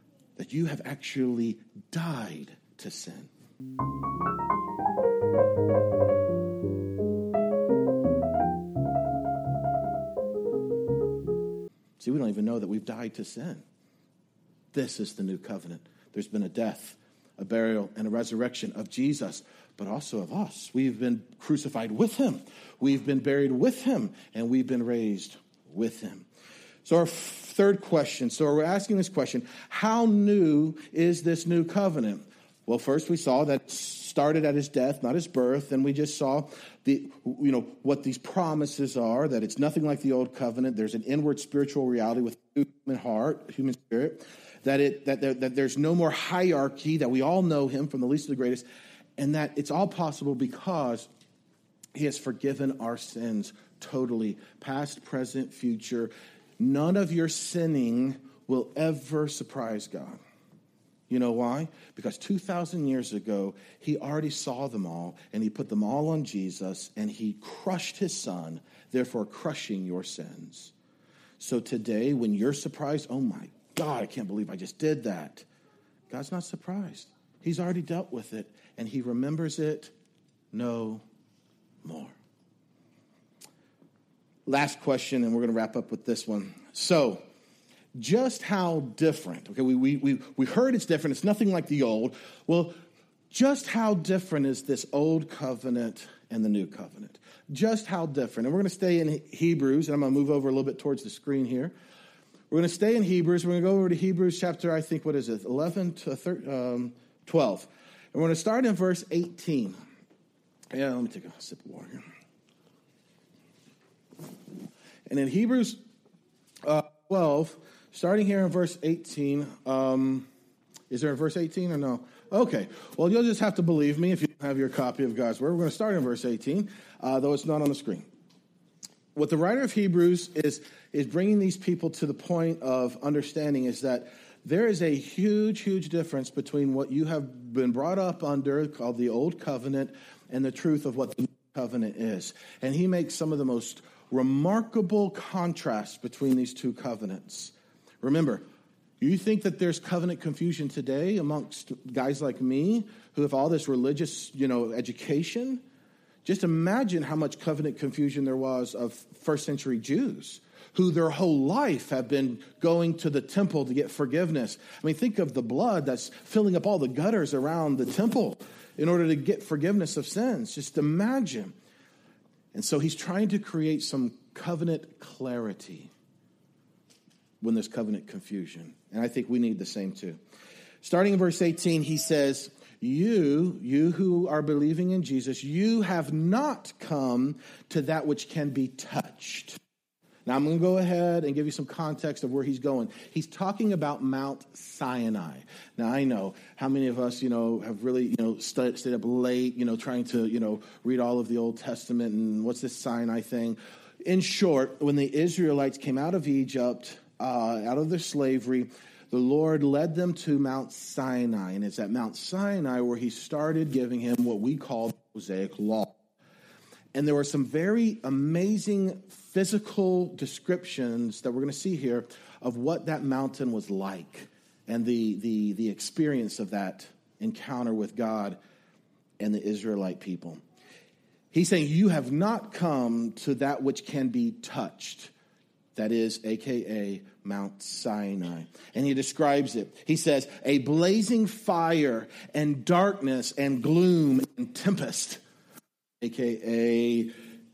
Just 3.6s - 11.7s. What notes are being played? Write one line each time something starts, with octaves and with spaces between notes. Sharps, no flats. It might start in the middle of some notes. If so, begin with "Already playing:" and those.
Already playing: C3
C#2 C6
C#6
F3
C#6
E6
A#5
G3 C6
A#5
G5
G3 G#5
C5
A#4
G#2 A#4
C#5
C5
G#2 A#4
C#5
C5
G2 C#5
C5
C#5
F3
G2
G#3
G#3 E5
C#5
C3 A#4
C5
E2 C#5
E5
F5
F3 G5
C#2 E5
F5
E5
F5
C#3 E5
F5
E5
C#2 F5
E5
F5
E5
G3 F5
E5
G#3 C5
G#4
A#4
C3 G#4
A#4
C#2 A#4
G#4
F3 G#4